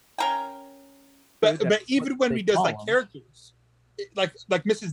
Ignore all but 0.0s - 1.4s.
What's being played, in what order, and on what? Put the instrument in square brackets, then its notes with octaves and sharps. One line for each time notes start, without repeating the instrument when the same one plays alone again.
[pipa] C#4 A#4 G5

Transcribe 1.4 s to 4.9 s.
But, but even when he does like him. characters, it- like like Mrs.